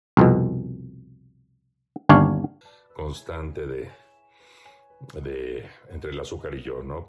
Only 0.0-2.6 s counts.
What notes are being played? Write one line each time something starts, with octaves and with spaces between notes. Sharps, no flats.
C2 F2 B2
G1 D#2 C#4 D4 C#5 F5